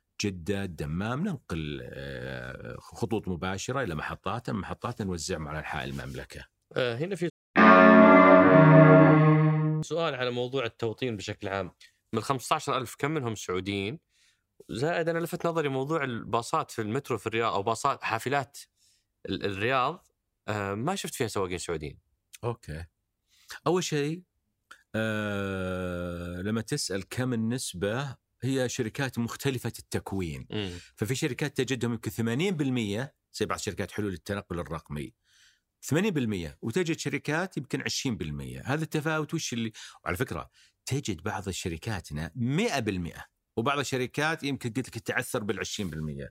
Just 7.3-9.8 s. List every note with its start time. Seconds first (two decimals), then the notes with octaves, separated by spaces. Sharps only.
7.57 F#2 A3
7.98 D4
8.46 D#3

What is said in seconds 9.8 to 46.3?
سؤال على موضوع التوطين بشكل عام. من 15000 كم منهم سعوديين؟ زائد أنا لفت نظري موضوع الباصات في المترو في الرياض أو باصات حافلات ال- الرياض آه ما شفت فيها سواقين سعوديين. أوكي. أول شيء آه لما تسأل كم النسبة هي شركات مختلفة التكوين. مم. ففي شركات تجدهم يمكن 80% زي بعض شركات حلول التنقل الرقمي. 80% وتجد شركات يمكن 20% هذا التفاوت وش اللي؟ وعلى فكرة تجد بعض الشركاتنا 100% وبعض الشركات يمكن قلت لك تعثر بال 20%